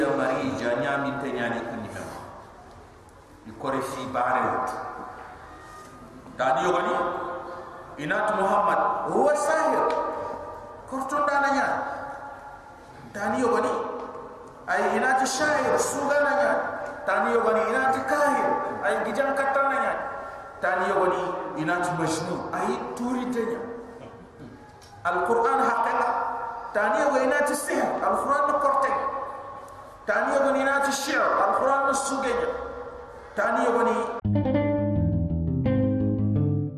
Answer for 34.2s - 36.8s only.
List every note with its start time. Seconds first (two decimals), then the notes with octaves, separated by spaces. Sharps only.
34.25 G#2
34.35 D4
34.43 G#2 C4
34.54 D4
34.61 G#2
34.78 G#2
34.96 E2
35.12 E2
35.30 E2
35.47 C3
35.65 G#2 C4
35.83 G#2
36.00 G#2
36.18 G#2
36.36 D3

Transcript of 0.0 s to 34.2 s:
amari janya min tenyani kunni mem ikore fi bare wut dani yogani inat muhammad huwa sahir. Korton dananya dani yogani ay inati shair sugana nya tani yogani inati kahir ay gijan katana nya tani yogani inati majnun ay turi tenya alquran haqqala tani yogani inati sihr alquran korte تاني يغني نات الشعر القرآن السوقية تاني يغني